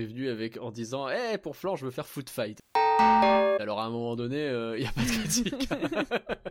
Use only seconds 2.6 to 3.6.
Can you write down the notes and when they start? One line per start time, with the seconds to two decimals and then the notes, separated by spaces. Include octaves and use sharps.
2.75 A4 G5 A#5
2.99 A3 G5 A#5
3.22 G4 D5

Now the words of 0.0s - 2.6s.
es venu avec en disant, eh pour Flan, je veux faire foot fight.